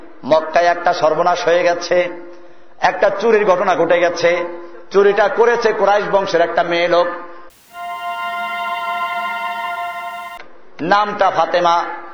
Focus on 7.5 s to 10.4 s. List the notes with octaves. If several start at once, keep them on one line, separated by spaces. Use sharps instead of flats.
F5 A#5 C6